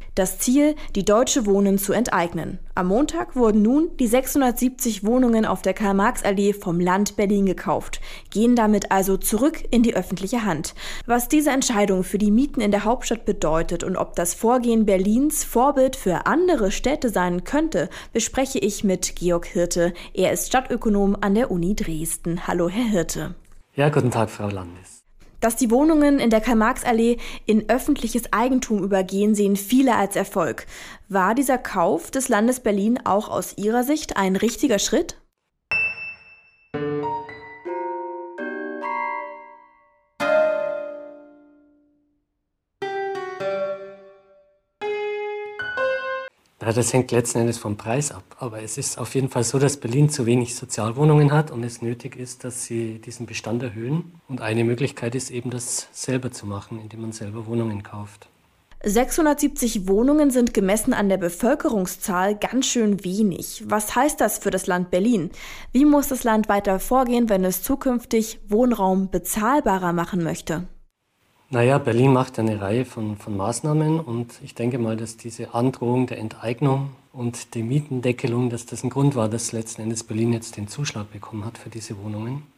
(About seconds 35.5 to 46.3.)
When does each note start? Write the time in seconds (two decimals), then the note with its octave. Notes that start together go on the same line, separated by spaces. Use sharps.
35.71 E7
36.74 D3
37.03 A#5
37.29 B6
37.65 F4 F#4 C5 A#5
38.38 B3 D#4 F#4 G4 D5 G6
38.81 D5 A#5 B5 C#6 B6 C7
40.20 D4 F4 G#4 C5 D#5
42.82 G4
43.15 F#4
43.40 G3
44.81 G#4
45.59 F#6
45.77 C5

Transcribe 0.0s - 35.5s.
Das Ziel, die Deutsche Wohnen zu enteignen. Am Montag wurden nun die 670 Wohnungen auf der Karl-Marx-Allee vom Land Berlin gekauft, gehen damit also zurück in die öffentliche Hand. Was diese Entscheidung für die Mieten in der Hauptstadt bedeutet und ob das Vorgehen Berlins Vorbild für andere Städte sein könnte, bespreche ich mit Georg Hirte. Er ist Stadtökonom an der Uni Dresden. Hallo, Herr Hirte. Ja, guten Tag, Frau Landes. Dass die Wohnungen in der Karl-Marx-Allee in öffentliches Eigentum übergehen, sehen viele als Erfolg. War dieser Kauf des Landes Berlin auch aus Ihrer Sicht ein richtiger Schritt?